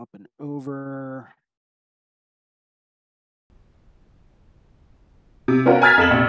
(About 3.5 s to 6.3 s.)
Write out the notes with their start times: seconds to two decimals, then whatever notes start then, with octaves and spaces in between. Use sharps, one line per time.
5.48 C3
5.65 B3 C#4 F4 F#4 A#4
5.82 G#5 A#5 F6 G#6 A6 B6
5.98 F2 A4 E7 F#7
6.10 A#1 C3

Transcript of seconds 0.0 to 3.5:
up and over.